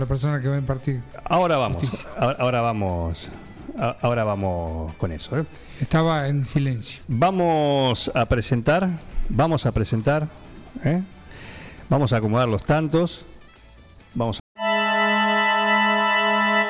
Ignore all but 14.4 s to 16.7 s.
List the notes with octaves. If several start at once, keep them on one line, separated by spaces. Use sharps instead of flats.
G#3 E5 A5 B5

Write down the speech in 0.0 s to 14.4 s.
la persona que va a impartir. Ahora vamos, Justicia. ahora, ahora vamos, ahora vamos con eso. ¿eh? Estaba en silencio. Vamos a presentar, vamos a presentar, ¿eh? vamos a acomodar los tantos, vamos